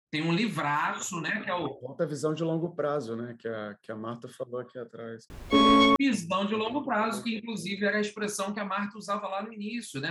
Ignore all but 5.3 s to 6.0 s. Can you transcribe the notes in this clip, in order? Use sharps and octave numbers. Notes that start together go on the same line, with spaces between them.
A3 C#4 C#6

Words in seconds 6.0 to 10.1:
Visão de longo prazo, que inclusive era a expressão que a Marta usava lá no início, né?